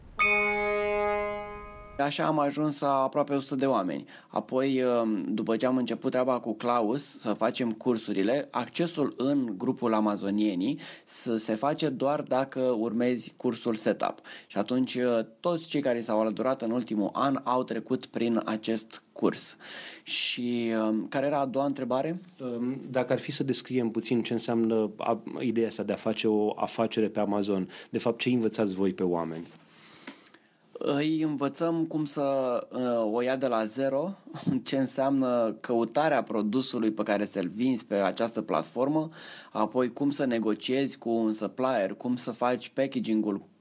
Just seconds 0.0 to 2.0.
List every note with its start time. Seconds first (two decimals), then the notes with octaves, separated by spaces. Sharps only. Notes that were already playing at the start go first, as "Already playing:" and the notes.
0.19 G#3 D#6 C#7 D#7